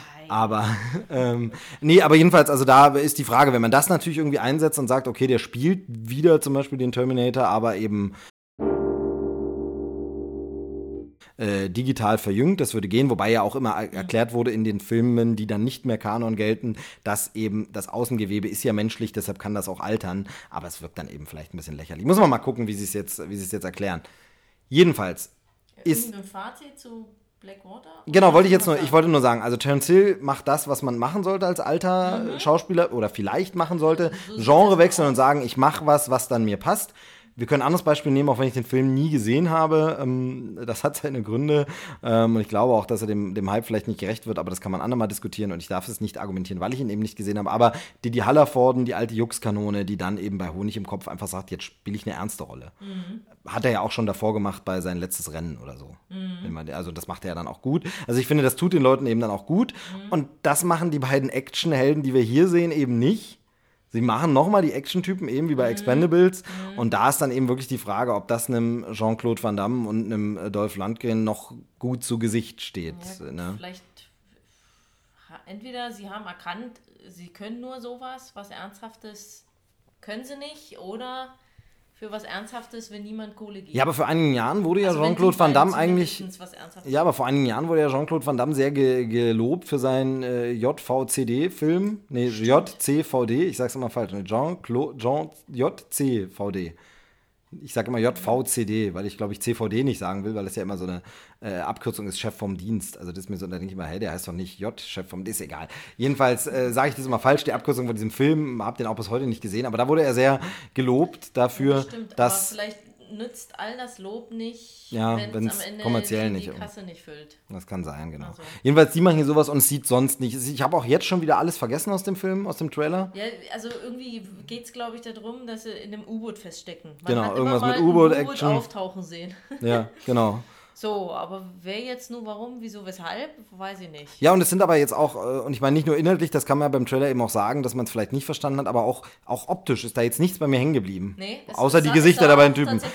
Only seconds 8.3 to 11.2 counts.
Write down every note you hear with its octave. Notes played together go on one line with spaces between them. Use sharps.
C#2 A3 D4 F4 G4 A#4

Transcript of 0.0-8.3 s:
Aber, ähm, nee, aber jedenfalls, also da ist die Frage, wenn man das natürlich irgendwie einsetzt und sagt, okay, der spielt wieder zum Beispiel den Terminator, aber eben